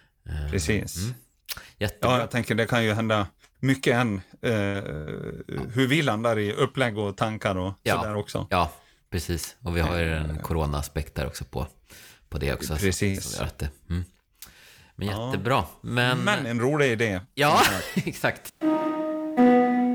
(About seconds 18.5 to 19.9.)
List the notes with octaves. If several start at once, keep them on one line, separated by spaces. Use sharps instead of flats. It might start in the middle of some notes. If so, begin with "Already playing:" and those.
D#4
B3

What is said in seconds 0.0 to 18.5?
Precis. Mm. Jättebra. Ja, jag tänker det kan ju hända mycket än eh, hur vi landar i upplägg och tankar och ja, sådär också. Ja, precis. Och vi har ju en corona-aspekt där också på, på det också. Precis. Så, det, mm. Men jättebra. Men, Men en rolig idé. Ja, exakt.